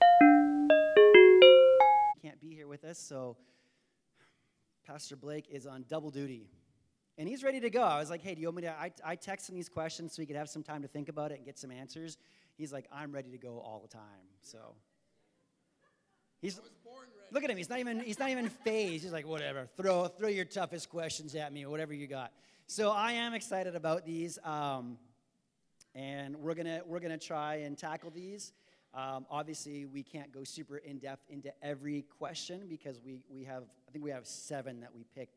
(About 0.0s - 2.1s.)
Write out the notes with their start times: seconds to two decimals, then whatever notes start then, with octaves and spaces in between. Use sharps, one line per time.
0.02 F5
0.21 D4
0.70 D#5
0.97 G#4
1.14 F#4
1.42 C5
1.80 G#5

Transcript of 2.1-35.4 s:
can't be here with us. So Pastor Blake is on double duty. And he's ready to go. I was like, hey, do you want me to? I, I text him these questions so he could have some time to think about it and get some answers. He's like, I'm ready to go all the time. So he's look at him. He's not even he's not even fazed. He's like, whatever. Throw throw your toughest questions at me, or whatever you got. So I am excited about these, um, and we're gonna we're gonna try and tackle these. Um, obviously, we can't go super in depth into every question because we we have I think we have seven that we picked